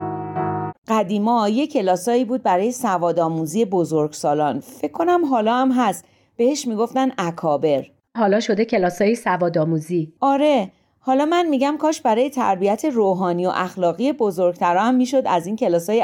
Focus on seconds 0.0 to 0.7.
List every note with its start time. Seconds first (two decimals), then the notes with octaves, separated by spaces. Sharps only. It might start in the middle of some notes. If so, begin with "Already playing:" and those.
Already playing: G#2 D#3 E4 F#4
0.36 G#2 D#3 E4 F#4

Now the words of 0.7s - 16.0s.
قدیما یه کلاسایی بود برای سوادآموزی بزرگسالان. فکر کنم حالا هم هست. بهش می‌گفتن اکابر. حالا شده کلاسای سوادآموزی. آره. حالا من میگم کاش برای تربیت روحانی و اخلاقی بزرگترا هم می‌شد از این کلاسای